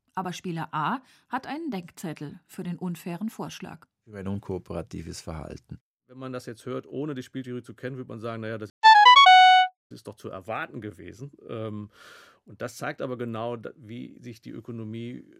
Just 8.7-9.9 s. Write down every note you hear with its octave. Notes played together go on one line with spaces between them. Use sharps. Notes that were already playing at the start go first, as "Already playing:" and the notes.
A5
G#5
B5
C#6
F#5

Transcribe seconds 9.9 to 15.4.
ist doch zu erwarten gewesen. Ähm, und das zeigt aber genau, wie sich die Ökonomie